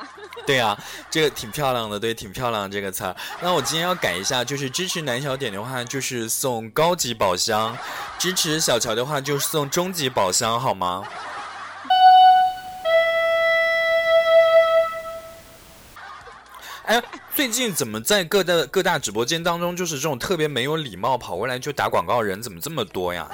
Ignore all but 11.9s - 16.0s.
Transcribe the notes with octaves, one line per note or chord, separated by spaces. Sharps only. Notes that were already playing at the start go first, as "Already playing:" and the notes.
Already playing: F#5
E5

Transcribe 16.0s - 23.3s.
哎，最近怎么在各大各大直播间当中，就是这种特别没有礼貌跑过来就打广告人，怎么这么多呀？